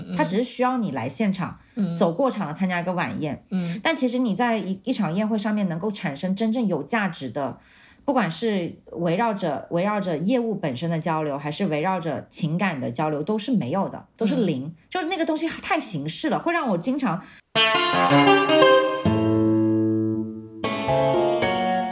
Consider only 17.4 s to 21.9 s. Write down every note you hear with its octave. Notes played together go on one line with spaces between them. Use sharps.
A3
F4
F2
C#3
G4
D#4
C5
A2
G#3 A3 C#4
C#3 C5 E5 G#5
A#3 F4 A#4 D#5
F#3 C#7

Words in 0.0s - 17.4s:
他只是需要你来现场，嗯走过场的参加一个晚宴。嗯，但其实你在一一场宴会上面能够产生真正有价值的，不管是围绕着围绕着业务本身的交流，还是围绕着情感的交流，都是没有的，都是零。就是那个东西太形式了，会让我经常